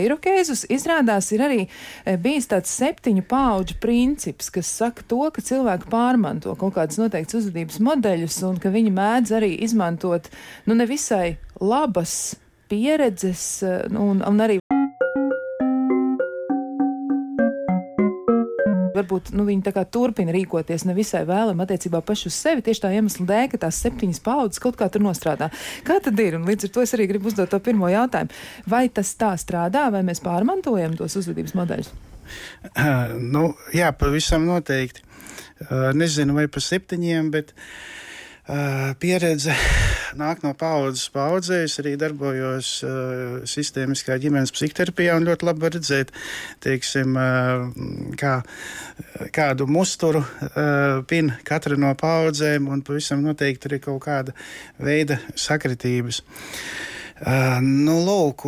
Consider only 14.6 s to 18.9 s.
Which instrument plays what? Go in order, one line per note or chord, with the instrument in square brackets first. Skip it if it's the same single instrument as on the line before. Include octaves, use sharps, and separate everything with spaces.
[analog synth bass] C#4 [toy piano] F#5
[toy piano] C5
[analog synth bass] C#4
[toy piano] C5
[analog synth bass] C4 [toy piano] D#5
[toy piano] F#4
C5
C#4
C#4
C#4
[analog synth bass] A#3 [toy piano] C#5
[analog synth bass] F#3 [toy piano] F#5
[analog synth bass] G#3 [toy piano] F#4
[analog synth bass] A#3 [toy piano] A#4
[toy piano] C#5
[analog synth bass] G#3
F#3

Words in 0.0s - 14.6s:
irokēzus, izrādās ir arī bijis tāds septiņu pauģu princips, kas saka to, ka cilvēki pārmanto kaut kādas noteiktas uzvedības modeļus un ka viņi mēdz arī izmantot, nu, nevisai labas pieredzes, eh, nu, un, un arī